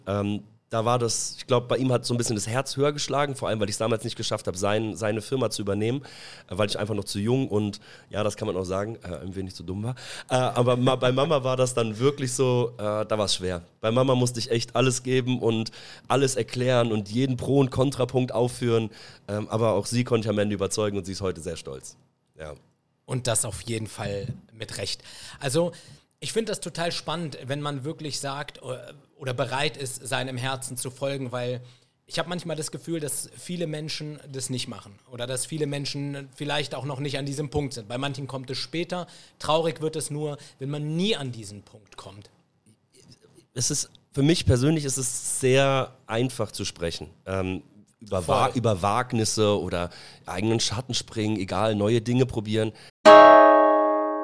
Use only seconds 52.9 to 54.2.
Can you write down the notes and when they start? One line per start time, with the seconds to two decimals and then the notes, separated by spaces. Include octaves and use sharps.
53.06 D#4 G#4 C#5 E5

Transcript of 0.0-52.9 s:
Ähm, da war das, ich glaube, bei ihm hat so ein bisschen das Herz höher geschlagen, vor allem, weil ich es damals nicht geschafft habe, sein, seine Firma zu übernehmen, äh, weil ich einfach noch zu jung und, ja, das kann man auch sagen, äh, ein wenig zu dumm war. Äh, aber ma, bei Mama war das dann wirklich so, äh, da war es schwer. Bei Mama musste ich echt alles geben und alles erklären und jeden Pro- und Kontrapunkt aufführen. Ähm, aber auch sie konnte ich am Ende überzeugen und sie ist heute sehr stolz. Ja. Und das auf jeden Fall mit Recht. Also, ich finde das total spannend, wenn man wirklich sagt äh, oder bereit ist, seinem Herzen zu folgen, weil ich habe manchmal das Gefühl, dass viele Menschen das nicht machen oder dass viele Menschen vielleicht auch noch nicht an diesem Punkt sind. Bei manchen kommt es später. Traurig wird es nur, wenn man nie an diesen Punkt kommt. Es ist für mich persönlich ist es sehr einfach zu sprechen. Ähm, über, Wa über Wagnisse oder eigenen Schatten springen, egal, neue Dinge probieren,